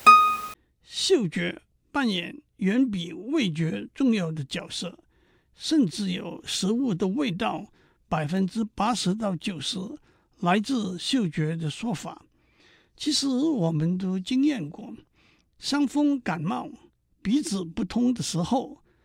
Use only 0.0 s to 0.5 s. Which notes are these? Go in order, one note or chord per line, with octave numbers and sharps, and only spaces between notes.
D#6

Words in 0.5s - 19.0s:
嗅觉扮演远比味觉重要的角色。甚至有食物的味道百分之八十到九十来自嗅觉的说法。其实我们都经验过，伤风感冒、鼻子不通的时候，